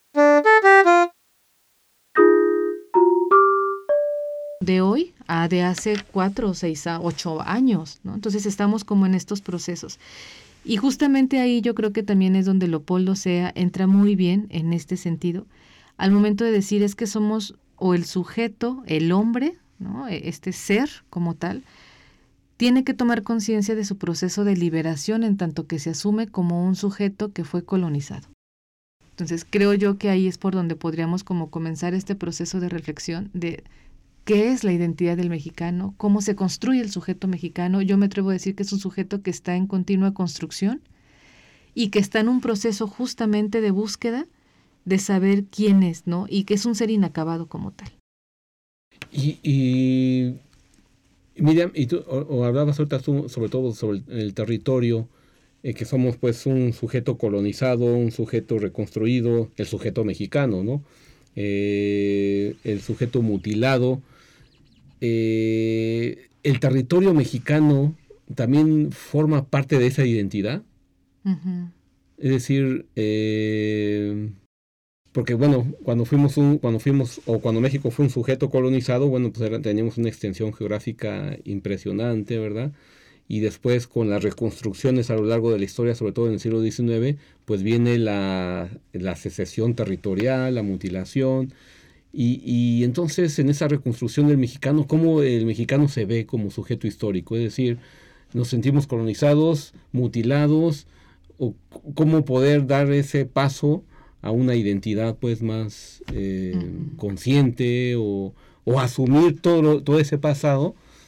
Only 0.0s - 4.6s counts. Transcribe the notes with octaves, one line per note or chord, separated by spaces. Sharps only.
D4
A4
G4
F4
D#4 F4 G#4 D#6 G6 A#6
F4 F#4 A#5
G4 D6 F6
D5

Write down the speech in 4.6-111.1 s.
De hoy a de hace cuatro, seis, ocho años. Entonces estamos como en estos procesos. Y justamente ahí yo creo que también es donde Leopoldo Sea entra muy bien en este sentido, al momento de decir es que somos o el sujeto, el hombre, ¿no? Este ser como tal, tiene que tomar conciencia de su proceso de liberación en tanto que se asume como un sujeto que fue colonizado. Entonces creo yo que ahí es por donde podríamos como comenzar este proceso de reflexión de qué es la identidad del mexicano, cómo se construye el sujeto mexicano. Yo me atrevo a decir que es un sujeto que está en continua construcción y que está en un proceso justamente de búsqueda de saber quién es, ¿no? Y que es un ser inacabado como tal. Y, y Miriam, y tú hablabas ahorita sobre todo sobre el, el territorio, eh, que somos pues un sujeto colonizado, un sujeto reconstruido, el sujeto mexicano, ¿no? Eh, el sujeto mutilado. Eh, el territorio mexicano también forma parte de esa identidad. Uh -huh. Es decir, eh, porque bueno, cuando fuimos un, cuando fuimos, o cuando México fue un sujeto colonizado, bueno, pues era, teníamos una extensión geográfica impresionante, ¿verdad? Y después con las reconstrucciones a lo largo de la historia, sobre todo en el siglo XIX, pues viene la, la secesión territorial, la mutilación, y, y, entonces en esa reconstrucción del mexicano, ¿cómo el mexicano se ve como sujeto histórico? Es decir, nos sentimos colonizados, mutilados, o cómo poder dar ese paso a una identidad pues más eh, uh -huh. consciente o, o, asumir todo, todo ese pasado